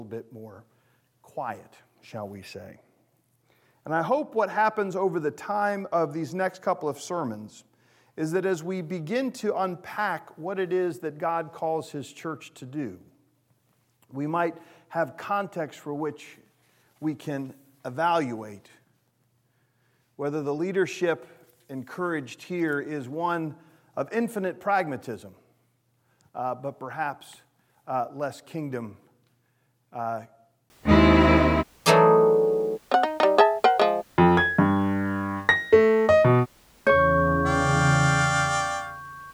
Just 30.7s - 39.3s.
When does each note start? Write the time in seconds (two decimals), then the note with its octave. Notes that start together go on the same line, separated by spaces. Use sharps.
30.86 D#2 G#3 C4 E4
31.86 E3 F#3 A3 D#4 G#4 D5
32.91 C4 F#5
33.03 D#4
33.20 G3 D#4
33.38 G#4 E5 A5
33.64 A#4 C5 F#5
33.79 F3 G#3
34.18 F2
34.37 G#6
34.58 G2
35.49 A#6
35.73 A3
36.09 D#5
36.24 B2
36.87 E2 C#3 C#5 C#6 G6
37.46 D5 F5 G5